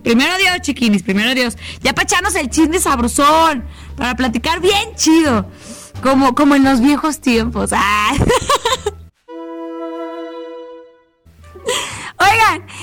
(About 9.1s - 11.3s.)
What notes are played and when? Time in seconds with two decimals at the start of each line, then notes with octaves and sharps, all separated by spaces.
9.29 E4 B4